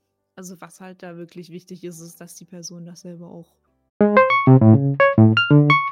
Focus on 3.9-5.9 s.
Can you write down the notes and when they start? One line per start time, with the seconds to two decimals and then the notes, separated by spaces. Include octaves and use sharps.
4.01 G#3
4.17 C5
4.30 C#6
4.47 C3
4.61 A2
4.74 C#3
5.00 C#5
5.18 A2
5.37 F6
5.51 D3
5.70 C#6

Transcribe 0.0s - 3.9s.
Also was halt da wirklich wichtig ist, ist, dass die Person das selber auch